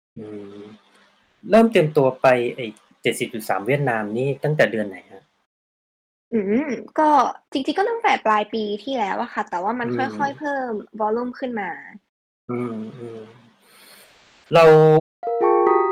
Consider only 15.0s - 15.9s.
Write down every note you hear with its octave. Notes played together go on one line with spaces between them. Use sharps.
A#4 F5
F4 G#4 G5 A5 C#6
F#4 G4 A#5 D#6 B6